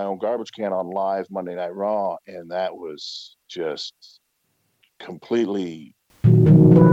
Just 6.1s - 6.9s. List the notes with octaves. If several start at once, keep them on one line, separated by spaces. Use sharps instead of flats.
A#2 D#3 F#3
B2 D#3 F3 F#3
F3 B4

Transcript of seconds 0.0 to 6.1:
own garbage can on live Monday Night Raw, and that was just completely